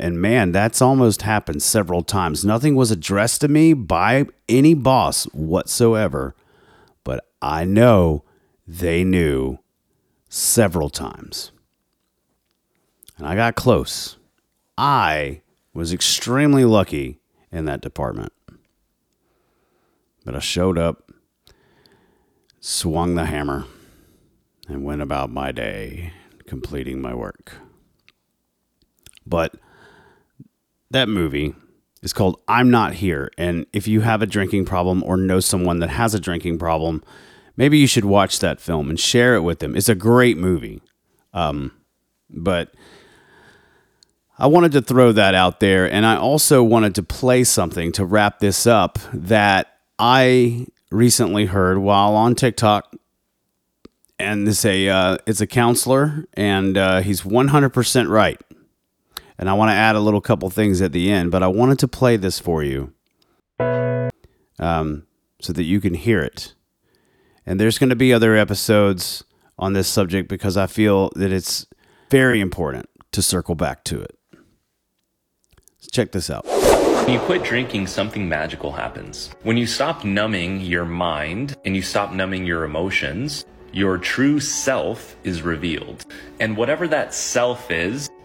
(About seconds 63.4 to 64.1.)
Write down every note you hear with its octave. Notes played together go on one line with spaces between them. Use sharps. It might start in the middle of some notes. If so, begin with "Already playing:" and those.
B2 B3 G#4 B4 C#5 E5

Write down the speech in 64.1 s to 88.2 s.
um, so that you can hear it. And there's going to be other episodes on this subject because I feel that it's very important to circle back to it. Check this out. When you quit drinking, something magical happens. When you stop numbing your mind and you stop numbing your emotions, your true self is revealed. And whatever that self is,